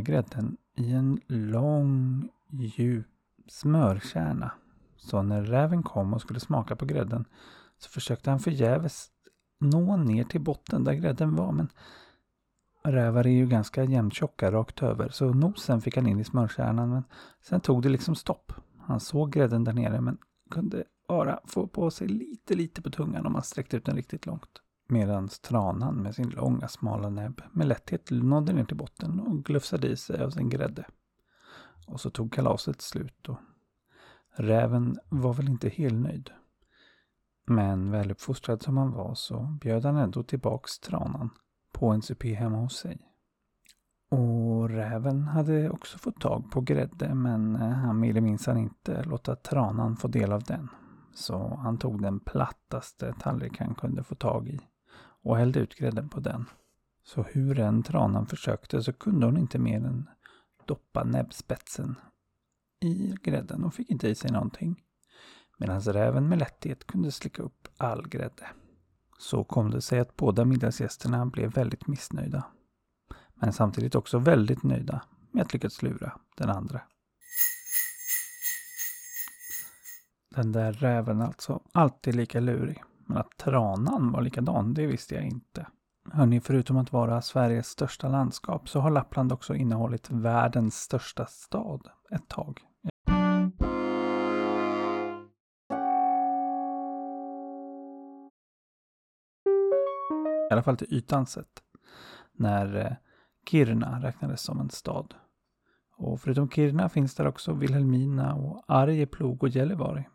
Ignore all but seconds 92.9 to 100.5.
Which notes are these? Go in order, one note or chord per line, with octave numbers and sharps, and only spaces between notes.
F#3 D4
G#2 C4 F4
C#4 G4 F#5
G4
C#5
C#6
D#4
D#5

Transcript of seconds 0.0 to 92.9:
grädden i en lång, djup smörkärna. Så när räven kom och skulle smaka på grädden så försökte han förgäves nå ner till botten där grädden var. Men rävar är ju ganska jämntjocka rakt över så nosen fick han in i smörkärnan men sen tog det liksom stopp. Han såg grädden där nere men kunde bara få på sig lite, lite på tungan om han sträckte ut den riktigt långt. Medan tranan med sin långa smala näbb med lätthet nådde ner till botten och glufsade i sig av sin grädde. Och så tog kalaset slut och räven var väl inte helnöjd. Men väluppfostrad som han var så bjöd han ändå tillbaks tranan på en supé hemma hos sig. Och räven hade också fått tag på grädde men han ville minsann inte låta tranan få del av den. Så han tog den plattaste tallrik han kunde få tag i och hällde ut grädden på den. Så hur än tranan försökte så kunde hon inte mer än doppa näbbspetsen i grädden och fick inte i sig någonting. Medan räven med lätthet kunde slicka upp all grädde. Så kom det sig att båda middagsgästerna blev väldigt missnöjda. Men samtidigt också väldigt nöjda med att lyckats lura den andra. Den där räven alltså, alltid lika lurig. Men att tranan var likadan, det visste jag inte. Hörni, förutom att vara Sveriges största landskap så har Lappland också innehållit världens största stad ett tag. I